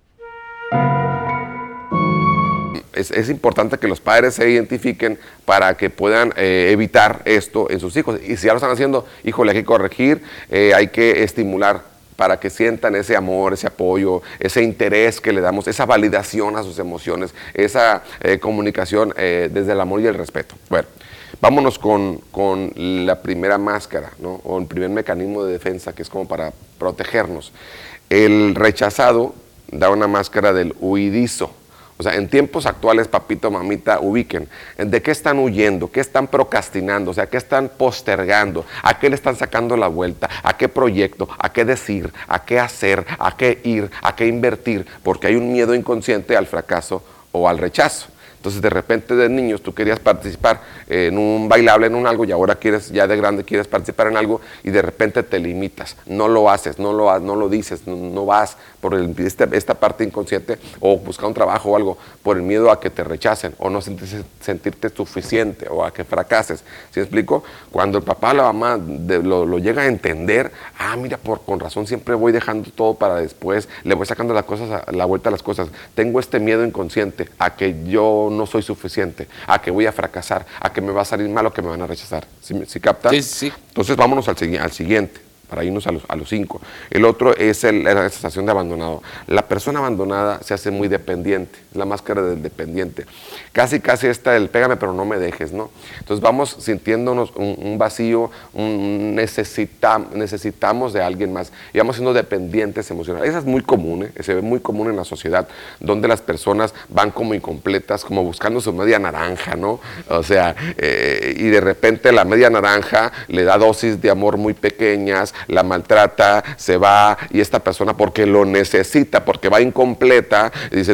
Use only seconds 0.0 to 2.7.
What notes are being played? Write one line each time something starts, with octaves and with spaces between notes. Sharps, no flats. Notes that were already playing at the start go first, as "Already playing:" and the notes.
A#4
F#1 B3 F5
B5 C#7
G#1 F2 C#6